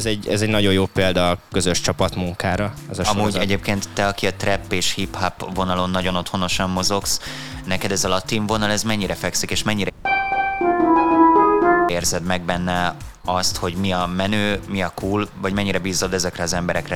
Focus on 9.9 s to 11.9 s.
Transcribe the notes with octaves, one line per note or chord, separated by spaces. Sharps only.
G5
G5
F4
E4
G#5
E4
G#4
F4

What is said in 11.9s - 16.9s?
érzed meg benne azt, hogy mi a menő, mi a cool, vagy mennyire bízod ezekre az emberekre,